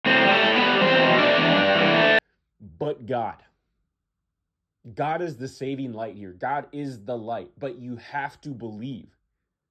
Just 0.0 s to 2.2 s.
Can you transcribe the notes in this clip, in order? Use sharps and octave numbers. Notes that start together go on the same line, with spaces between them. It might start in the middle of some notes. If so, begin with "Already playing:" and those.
A2 C4
G3
A3 A4
A2
B3 B4
G3
E2 C4 C5
B2
A3 D4 D5
E2
G2
E3
A3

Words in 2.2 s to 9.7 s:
But God, God is the saving light here. God is the light, but you have to believe.